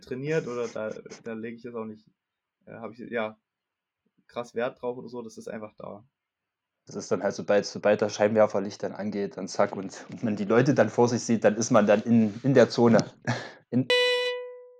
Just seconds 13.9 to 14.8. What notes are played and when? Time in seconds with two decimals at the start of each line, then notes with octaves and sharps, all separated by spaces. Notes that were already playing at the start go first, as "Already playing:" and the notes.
Already playing: B4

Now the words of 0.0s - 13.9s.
trainiert oder da, da lege ich jetzt auch nicht, äh, habe ich ja krass Wert drauf oder so. Das ist einfach da. Das ist dann halt, sobald, sobald das Scheinwerferlicht dann angeht, dann zack, und, und man die Leute dann vor sich sieht, dann ist man dann in, in der Zone, in,